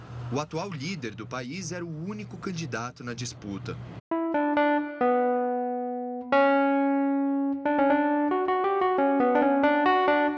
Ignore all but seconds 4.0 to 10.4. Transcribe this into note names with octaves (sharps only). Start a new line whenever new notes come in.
E4
D4
D4
B3
C#4
D4
C#4
D4
F#4
F#4
G4
F#4
C#4
B3
D4
C#4
D4
F#4
D4